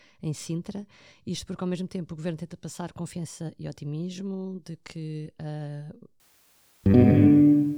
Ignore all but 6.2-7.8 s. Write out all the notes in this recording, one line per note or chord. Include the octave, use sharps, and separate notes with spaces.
G2
B2
G#2
D3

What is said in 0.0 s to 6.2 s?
em Sintra, isto porque ao mesmo tempo o governo tenta passar confiança e otimismo de que uh,